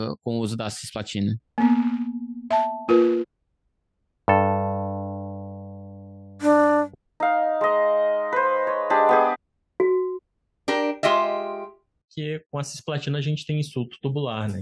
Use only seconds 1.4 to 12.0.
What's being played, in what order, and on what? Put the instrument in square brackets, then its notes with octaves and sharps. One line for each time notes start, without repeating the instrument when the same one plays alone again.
[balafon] A#3 B3
E5 A5
A#3 F4 A#4 B4
[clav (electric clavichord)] G2 A4
[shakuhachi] D4
[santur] D#4 F5
G#3 D#5
B4 C5
C#5
G#3 D4 G4 G#4
B3 G4 G#4
[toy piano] F#4
[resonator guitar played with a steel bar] D4 G4 A#4
G#3 F4 G4 D#5 E5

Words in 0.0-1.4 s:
com o uso da cisplatina?